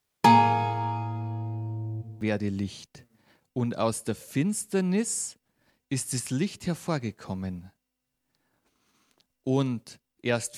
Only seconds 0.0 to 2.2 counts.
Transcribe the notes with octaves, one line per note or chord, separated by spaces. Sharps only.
A2 A#3 G#4 G#5 A#5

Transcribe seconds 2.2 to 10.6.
werde Licht. Und aus der Finsternis ist das Licht hervorgekommen. Und erst